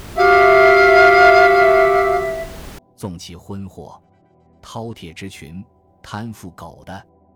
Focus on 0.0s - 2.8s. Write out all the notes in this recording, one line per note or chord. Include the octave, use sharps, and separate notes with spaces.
F#4 G4 E5 F5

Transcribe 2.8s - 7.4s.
纵其昏惑。饕餮之群，贪腐狗的，